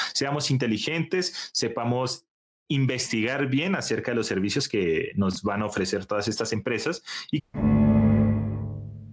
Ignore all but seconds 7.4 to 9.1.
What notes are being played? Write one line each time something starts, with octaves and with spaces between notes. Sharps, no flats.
G#1 D2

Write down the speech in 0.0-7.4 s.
Seamos inteligentes, sepamos investigar bien acerca de los servicios que nos van a ofrecer todas estas empresas y